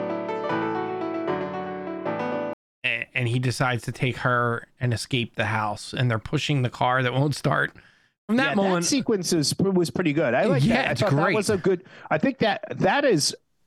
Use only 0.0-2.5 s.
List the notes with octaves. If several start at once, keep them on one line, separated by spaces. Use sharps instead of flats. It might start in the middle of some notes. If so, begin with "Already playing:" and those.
Already playing: A2 F#3 B3 D4
E4
A4
D5
A2 E3 B4
A4
F#4
F#4
E4
E4
F#2 D3 F#3 D4
D4
F#4
F#4
E4
A2 E3 D4
B3
D4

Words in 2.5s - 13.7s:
and he decides to take her and escape the house and they're pushing the car that won't start. From that yeah, moment that sequence is, was pretty good. I like yeah, that. I thought great. that was a good i think that that is